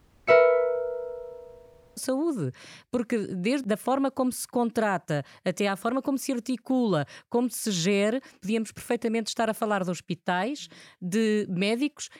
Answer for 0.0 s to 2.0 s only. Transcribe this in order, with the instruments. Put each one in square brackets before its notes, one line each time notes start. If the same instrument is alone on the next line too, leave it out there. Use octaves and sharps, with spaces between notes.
[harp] A#4 B4 E5 C#7